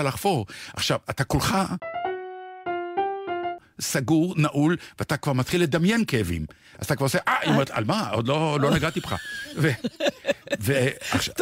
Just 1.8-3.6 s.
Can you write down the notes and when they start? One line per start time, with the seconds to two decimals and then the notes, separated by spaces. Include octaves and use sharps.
1.82 E5
1.94 F5
2.05 F#4 F#5
2.66 F4 F5
2.97 G4 G5
3.27 F4 F5
3.43 F5